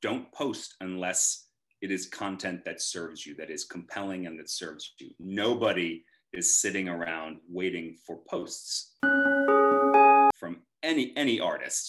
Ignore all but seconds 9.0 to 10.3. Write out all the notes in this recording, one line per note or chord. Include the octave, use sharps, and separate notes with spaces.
C#4 F#6
C#4
G#4
C#4
G#4 G#5